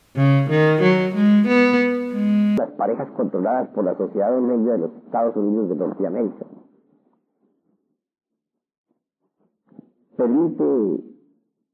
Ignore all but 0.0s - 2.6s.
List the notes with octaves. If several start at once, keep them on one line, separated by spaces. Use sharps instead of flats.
C#3
D#3
F#3
G#3
B3
G#3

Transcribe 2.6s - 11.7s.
las parejas controladas por la sociedad medio de los Estados Unidos de Norteamérica. Permite